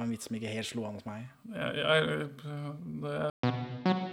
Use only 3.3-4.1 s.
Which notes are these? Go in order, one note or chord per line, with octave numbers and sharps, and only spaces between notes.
B2
F#3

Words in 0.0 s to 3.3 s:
en vits som ikke helt slo an hos meg. Jeg, jeg, det,